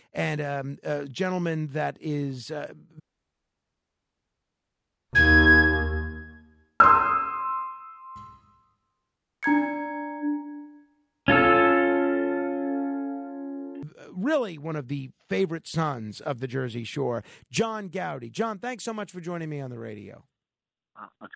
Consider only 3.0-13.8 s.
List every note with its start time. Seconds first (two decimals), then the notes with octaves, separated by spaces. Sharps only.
5.15 D#2 G#6
6.80 C6 D#6 E6
9.43 D4 A#5 G#6 C#7
11.28 C#4 F4 A4 E6